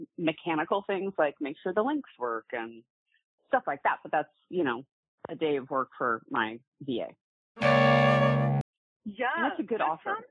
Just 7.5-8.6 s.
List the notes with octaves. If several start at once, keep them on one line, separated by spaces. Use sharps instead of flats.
C#2 A#3 C#5 D5